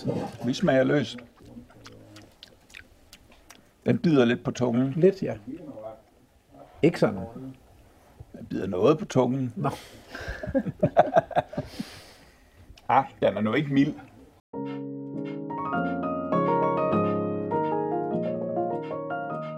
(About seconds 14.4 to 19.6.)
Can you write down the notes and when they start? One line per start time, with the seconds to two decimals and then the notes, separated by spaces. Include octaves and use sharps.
14.53 C#3 G#3 C#4 A#4 A#5
15.13 D#3 G#3 C#4
15.50 A#5
15.58 C#6
15.65 D#6
15.72 F2 F3 A#3 C#4 F5 F6
16.03 D#5 D#6
16.32 C#3 F3 G#3 D#4 C#5 C#6
16.48 A#4 A#5
16.62 C#5 C#6
16.77 D#5 D#6
16.91 G#2 F3 G#3 C#4 D#5 D#6
17.51 D#3 A#3 D#4 A#4 A#5
17.71 G#4 G#5
17.91 F4 F5
18.10 A#2 F3 G#3 D#5
18.26 C#5
18.34 D#5
18.41 C#5
18.49 D#5
18.56 F4 F5
18.70 D#3 C#4 A#4 A#5
18.91 C#5 C#6
19.10 F5 F6
19.30 D#3 A#3 D#4 D#5 D#6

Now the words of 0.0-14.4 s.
Sådan. vi smager løs. Den bider lidt på tungen. Lidt, ja. Ikke sådan. Den bider noget på tungen. Nå. ah, den er nu ikke mild.